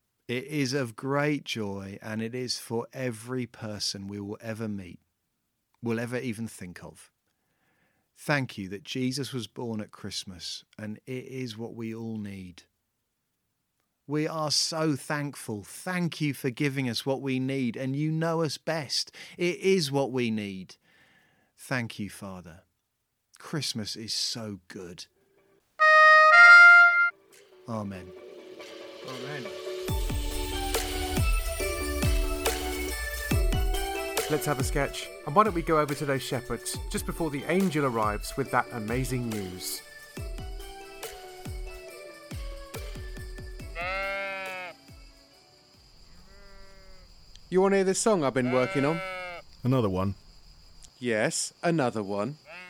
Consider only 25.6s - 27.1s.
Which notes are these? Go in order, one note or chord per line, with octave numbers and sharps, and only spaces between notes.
D#5
F5